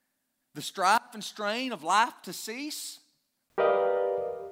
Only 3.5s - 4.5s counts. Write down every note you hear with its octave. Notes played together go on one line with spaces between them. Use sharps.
G4 A#4 B4 D5 D#5 F5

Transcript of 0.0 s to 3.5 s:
The strife and strain of life to cease?